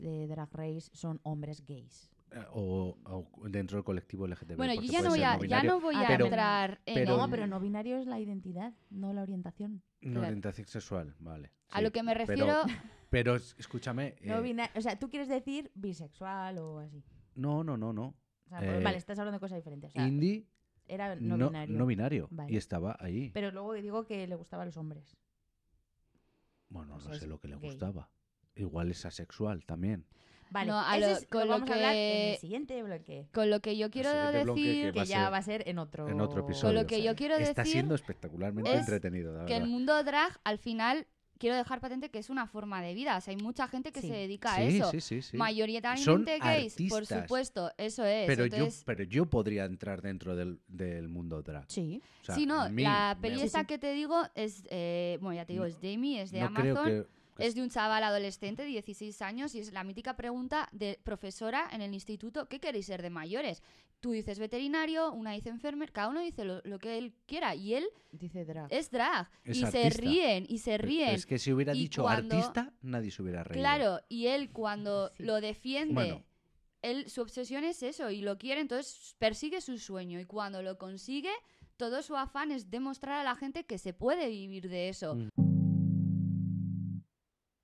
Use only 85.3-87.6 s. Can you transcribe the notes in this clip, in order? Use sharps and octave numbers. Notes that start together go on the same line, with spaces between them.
G#2 D#3 F#3 C4